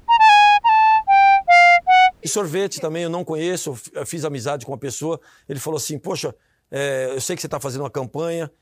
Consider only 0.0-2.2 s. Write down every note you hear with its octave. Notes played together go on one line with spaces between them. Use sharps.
A#5
A5
G#5
A#5
A5
G5
F5
F#5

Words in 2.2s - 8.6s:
E sorvete também, eu não conheço, eu fiz amizade com uma pessoa. Ele falou assim: Poxa, é, eu sei que você está fazendo uma campanha.